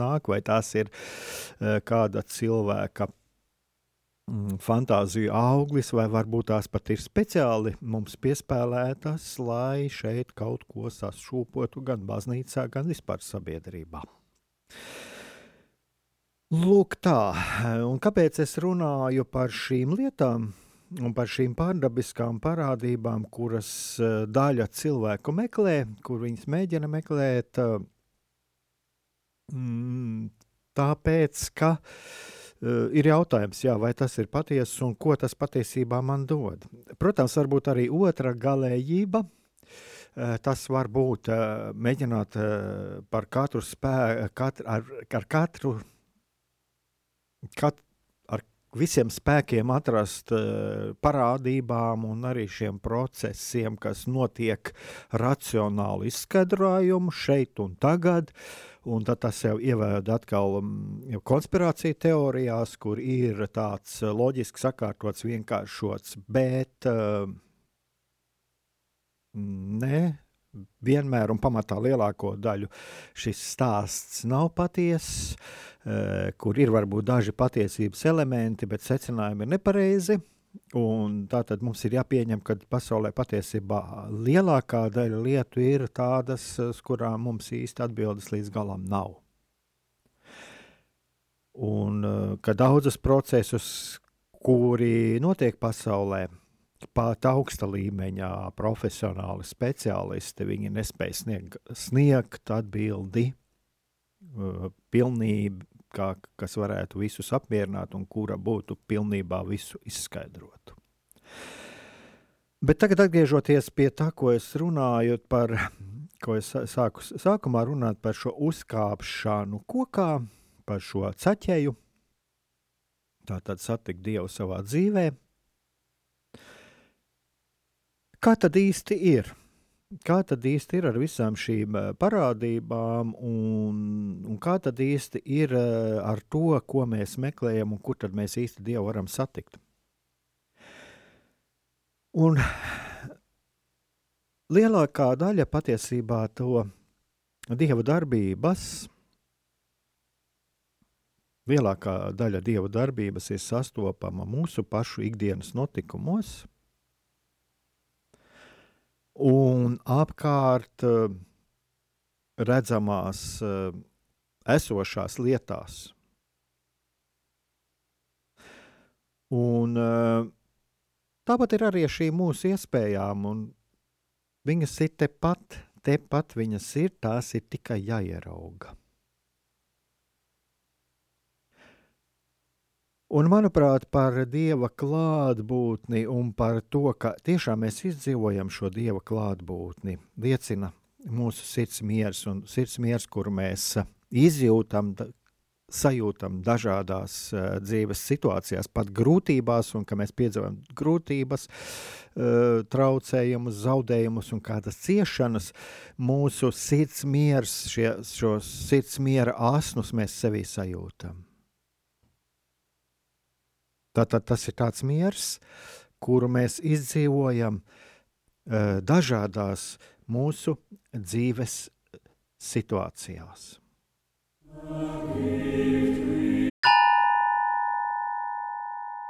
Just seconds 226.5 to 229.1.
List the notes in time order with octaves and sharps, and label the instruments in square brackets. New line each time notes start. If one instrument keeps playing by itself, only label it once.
[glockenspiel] G#5 A#5 B5 F#6 A6